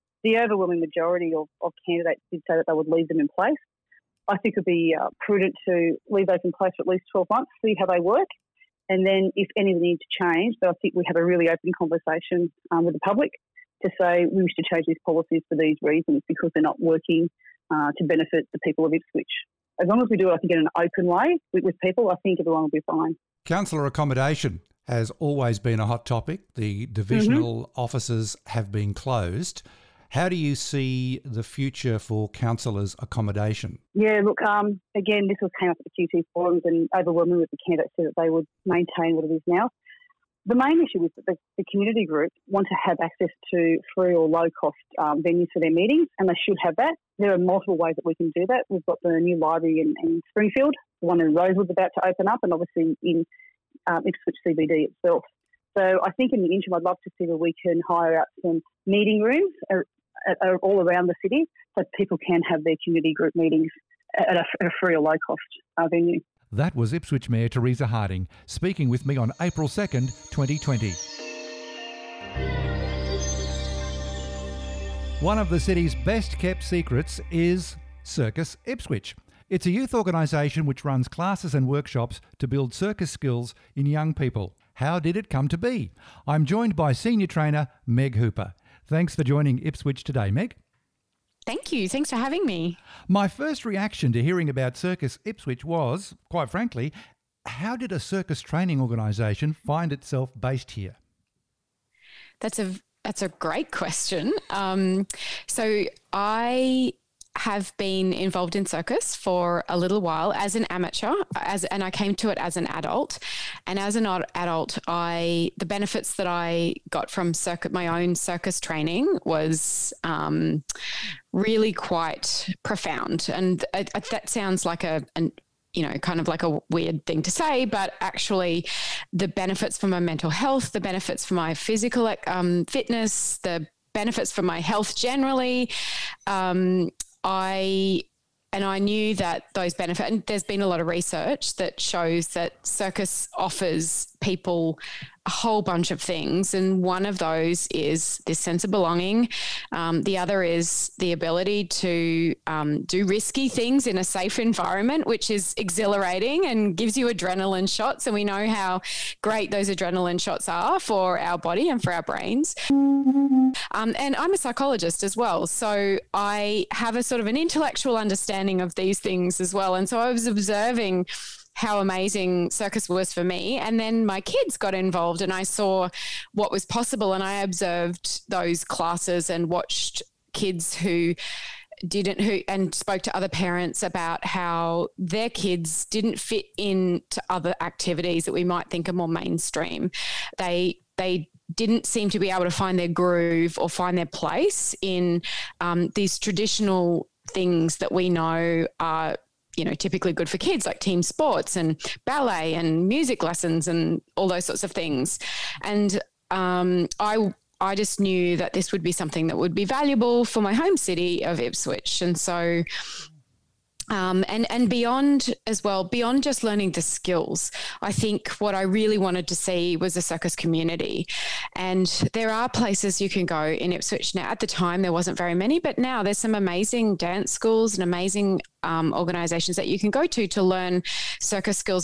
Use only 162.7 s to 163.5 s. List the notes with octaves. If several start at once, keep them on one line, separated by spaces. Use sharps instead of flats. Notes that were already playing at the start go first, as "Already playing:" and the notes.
Already playing: C#4
C4
C#4
C4